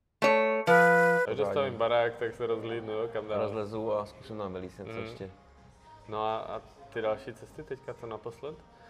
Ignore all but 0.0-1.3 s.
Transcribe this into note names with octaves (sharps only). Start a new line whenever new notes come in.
A3 C#5
F3 B4